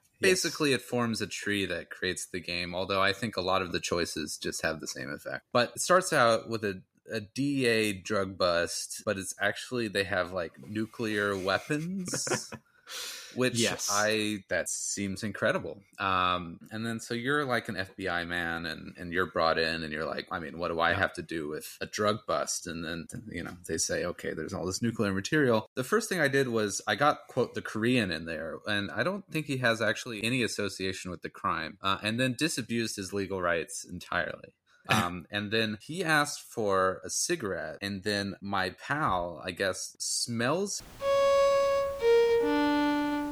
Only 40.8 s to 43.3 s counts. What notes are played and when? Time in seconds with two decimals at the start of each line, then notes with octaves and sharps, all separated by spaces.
41.02 C#5
42.01 A#4
42.43 D4